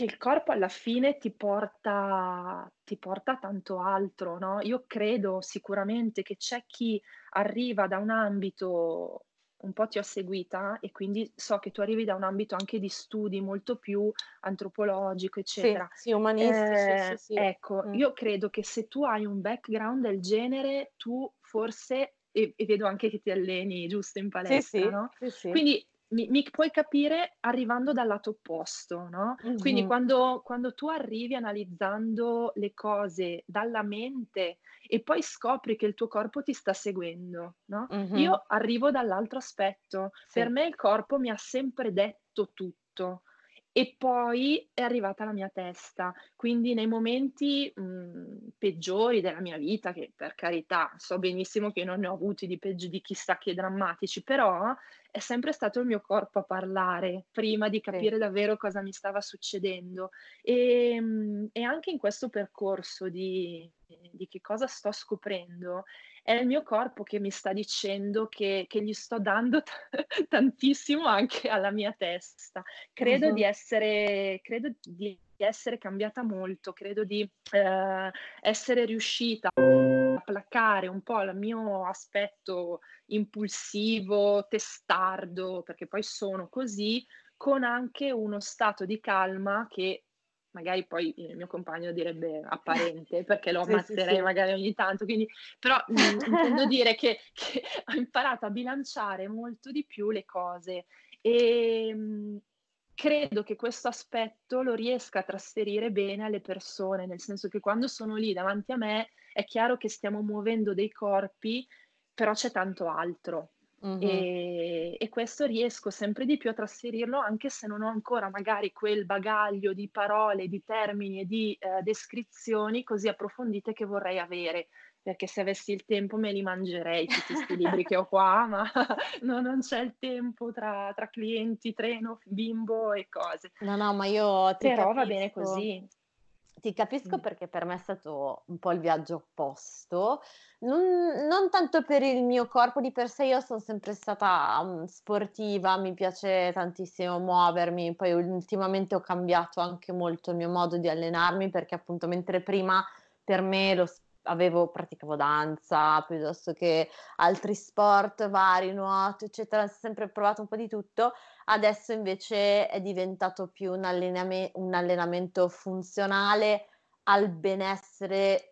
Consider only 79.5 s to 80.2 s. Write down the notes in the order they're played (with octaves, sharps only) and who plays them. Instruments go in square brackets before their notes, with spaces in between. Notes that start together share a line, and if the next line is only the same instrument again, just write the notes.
[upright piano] C3 C5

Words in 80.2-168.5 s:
a placare un po' il mio aspetto impulsivo, testardo, perché poi sono così, con anche uno stato di calma che magari poi il mio compagno direbbe apparente perché lo ammazzerei sì, sì, magari ogni tanto, quindi, però mh, intendo dire che, che, ho imparato a bilanciare molto di più le cose e mh, credo che questo aspetto lo riesca a trasferire bene alle persone, nel senso che quando sono lì davanti a me è chiaro che stiamo muovendo dei corpi, però c'è tanto altro. Uh-huh. E, e, questo riesco sempre di più a trasferirlo anche se non ho ancora magari quel bagaglio di parole, di termini e di eh, descrizioni così approfondite che vorrei avere. perché se avessi il tempo me li mangerei tutti questi libri che ho qua, ma no, non c'è il tempo tra, tra, clienti, treno, bimbo e cose. No, no, ma io ti Però capisco. va bene così. Ti capisco perché per me è stato un po' il viaggio opposto, non, non, tanto per il mio corpo di per sé, io sono sempre stata um, sportiva, mi piace tantissimo muovermi, poi ultimamente ho cambiato anche molto il mio modo di allenarmi perché appunto mentre prima per me lo sport avevo, praticavo danza piuttosto che altri sport vari, nuoto, eccetera, ho sempre provato un po' di tutto. Adesso invece è diventato più un, allename- un allenamento funzionale al benessere